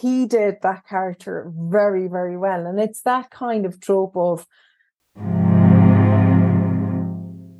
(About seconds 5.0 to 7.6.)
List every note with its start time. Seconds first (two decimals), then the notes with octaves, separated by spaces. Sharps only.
5.19 G#2 C3 F3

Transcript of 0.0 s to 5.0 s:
He did that character very, very well. And it's that kind of trope of,